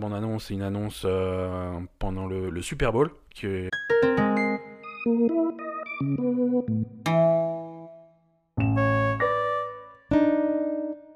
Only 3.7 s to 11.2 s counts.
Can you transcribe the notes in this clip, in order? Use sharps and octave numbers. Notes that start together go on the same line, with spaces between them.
G#6
A#4
C4
G#3
C7
D#6
A#3
E4
D#5
D6
C#3
B3
A2
E3
A1 E7
C#5
B4 D5 A#6
D4 D#4